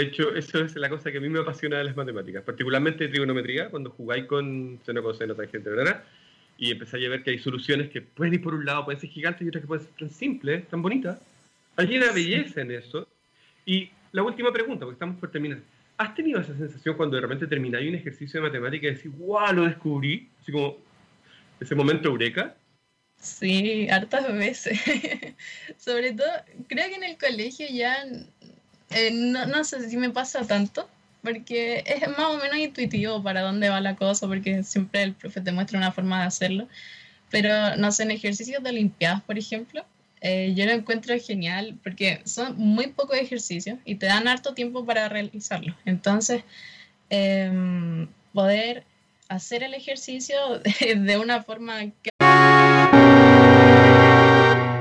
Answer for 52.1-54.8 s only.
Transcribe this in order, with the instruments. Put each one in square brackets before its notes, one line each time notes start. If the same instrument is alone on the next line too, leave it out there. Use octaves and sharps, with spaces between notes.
[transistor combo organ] C#3 F4 G#4 [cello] F#4
[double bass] G2 B3 [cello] B2 [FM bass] C#4 [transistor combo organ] G4 A#4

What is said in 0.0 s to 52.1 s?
hecho, eso es la cosa que a mí me apasiona de las matemáticas, particularmente trigonometría, cuando jugáis con seno, coseno, tangente, ¿verdad? y empecé a ver que hay soluciones que pueden ir por un lado, pueden ser gigantes y otras que pueden ser tan simples, tan bonitas. Hay una belleza en eso. Y la última pregunta, porque estamos por terminar. ¿Has tenido esa sensación cuando de repente termináis un ejercicio de matemática y decís, wow, lo descubrí? Así como ese momento eureka. Sí, hartas veces. Sobre todo, creo que en el colegio ya, eh, no, no sé si me pasa tanto, porque es más o menos intuitivo para dónde va la cosa, porque siempre el profe te muestra una forma de hacerlo. Pero, no sé, en ejercicios de Olimpiadas, por ejemplo, eh, yo lo encuentro genial porque son muy pocos ejercicios y te dan harto tiempo para realizarlo. Entonces, eh, poder hacer el ejercicio de, de, una forma que